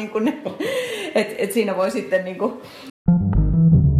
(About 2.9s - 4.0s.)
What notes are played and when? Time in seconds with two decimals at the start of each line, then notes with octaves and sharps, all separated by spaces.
3.08 F3
3.20 G2
3.34 G#1 D#3
3.53 E3
3.72 F2 C3 D#3 F#3
3.83 D2 C#3